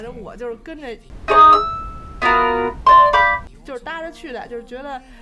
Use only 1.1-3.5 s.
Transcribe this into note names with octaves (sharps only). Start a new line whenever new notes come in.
D#4 G#4 C#5 D#5
E6
B3 F4 F#4 A#4
D5 C6
F5 B5 D6 G6